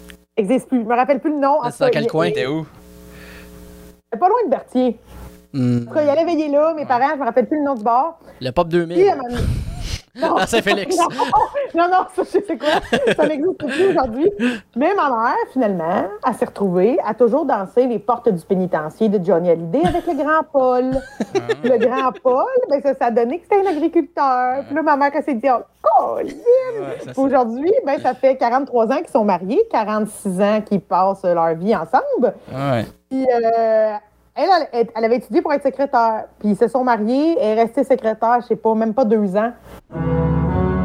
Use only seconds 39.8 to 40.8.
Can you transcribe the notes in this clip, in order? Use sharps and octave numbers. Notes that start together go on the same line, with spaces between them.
D2 C3 E3
F#2 F#3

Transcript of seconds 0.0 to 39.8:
Existe plus. Je me rappelle plus le nom. C'est dans quel il- coin? il- T'es où? C'était pas loin de Berthier. En tout cas, il allait veiller là, mes parents, je me rappelle plus le nom du bar. Le Pop Puis, 2000. à un moment donné- Non. À Saint-Félix. Non, non, non, ça, je sais quoi. Ça n'existe plus aujourd'hui. Mais ma mère, finalement, elle s'est retrouvée à toujours danser les portes du pénitencier de Johnny Hallyday avec le grand Paul. le grand Paul, ben, ça, ça a donné que c'était un agriculteur. Puis là, ma mère, elle s'est dit, oh, Colin! Ouais, Aujourd'hui, ben, ça fait 43 ans qu'ils sont mariés, 46 ans qu'ils passent leur vie ensemble. Ouais. Puis euh, elle, elle, elle avait étudié pour être secrétaire. Puis ils se sont mariés. Elle est restée secrétaire, je sais pas, même pas deux ans.